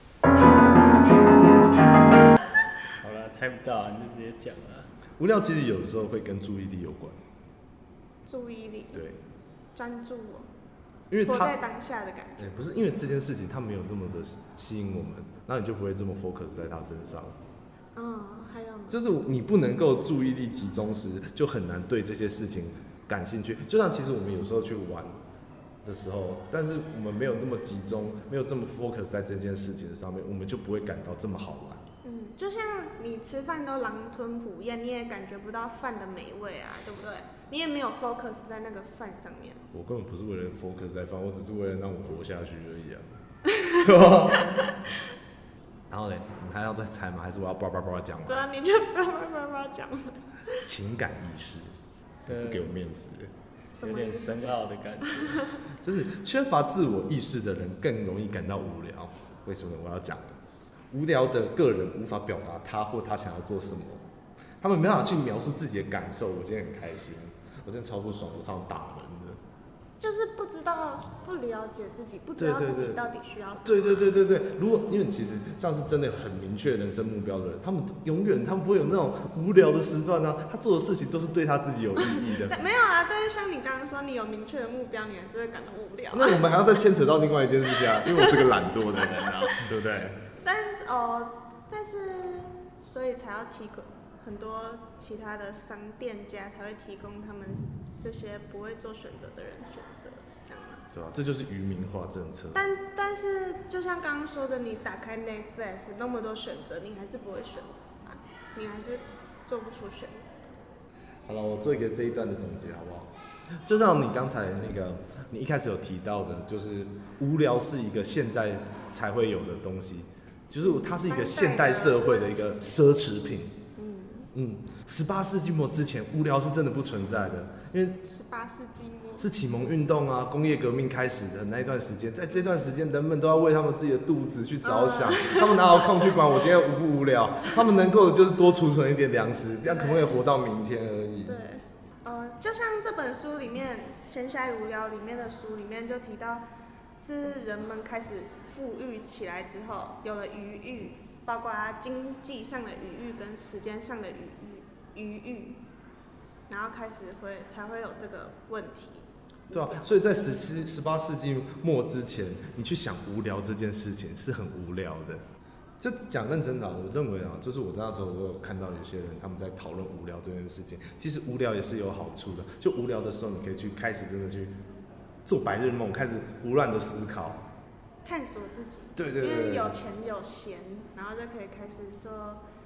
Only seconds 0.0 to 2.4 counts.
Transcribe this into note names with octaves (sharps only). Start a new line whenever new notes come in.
F1 C#4 C#5
F2 F3 A#3 B3 B4
F1 B3 B4
F2 F3 A#3
F#2
F3 G#3 B3
F#2
F3 G#3 B3
F#2
D#3 A#3
F#2 G#3 G#4
D#3 A#3 A#4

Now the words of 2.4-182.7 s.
好了，猜不到啊，你就直接讲啊。无聊其实有时候会跟注意力有关，注意力，对，专注我，因为他活在当下的感觉。哎、不是因为这件事情它没有那么的吸引我们，那你就不会这么 focus 在他身上。嗯，还有呢？就是你不能够注意力集中时，就很难对这些事情感兴趣。就像其实我们有时候去玩 的时候，但是我们没有那么集中，没有这么 focus 在这件事情上面，我们就不会感到这么好玩。嗯，就像你吃饭都狼吞虎咽，你也感觉不到饭的美味啊，对不对？你也没有 focus 在那个饭上面。我根本不是为了 focus 在饭，我只是为了让我活下去而已啊，对吧？然后嘞，你们还要再猜吗？还是我要叭叭叭讲完？对啊，你就不要不要不要不要讲，情感意识，这不给我面子。有点深奥的感觉。就是缺乏自我意识的人更容易感到无聊。为什么我要讲？无聊的个人无法表达他或他想要做什么，他们没办法去描述自己的感受。我今天很开心，我真的超不爽，我超打人的。就是不知道不了解自己，不知道自己到底需要什么。对对对对对，如果因为其实像是真的很明确人生目标的人，他们永远他们不会有那种无聊的时段啊，他做的事情都是对他自己有意义的。但没有啊，但是像你刚刚说，你有明确的目标，你还是会感到无聊。那我们还要再牵扯到另外一件事情啊，因为我是个懒惰的人啊，对不对？但是哦，但是所以才要提供很多其他的商店家才会提供他们这些不会做选择的人选择，是这样吗？对啊、这就是渔民化政策。但但是就像刚刚说的，你打开 Netflix 那么多选择，你还是不会选择啊，你还是做不出选择。好了，我做一个这一段的总结好不好？就像你刚才那个，你一开始有提到的，就是无聊是一个现在才会有的东西，就是它是一个现代社会的一个奢侈品。十八世纪末之前，无聊是真的不存在的，因为十八世纪末，是启蒙运动啊，工业革命开始的那一段时间，在这段时间，人们都要为他们自己的肚子去着想，他们哪有空去管我今天无不无聊？他们能够的就是多储存一点粮食，这样可不可以活到明天而已。对，呃，就像这本书里面《闲暇与无聊》里面的书里面就提到，是人们开始富裕起来之后，有了余裕，包括经济上的余裕跟时间上的余裕余裕，然后开始会才会有这个问题。对啊，所以在十七、十八世纪末之前，你去想无聊这件事情是很无聊的。就讲认真的，我认为啊，就是我那时候我有看到有些人他们在讨论无聊这件事情，其实无聊也是有好处的。就无聊的时候，你可以去开始真的去做白日梦，开始胡乱的思考。探索自己，对对对对因为有钱有闲，然后就可以开始做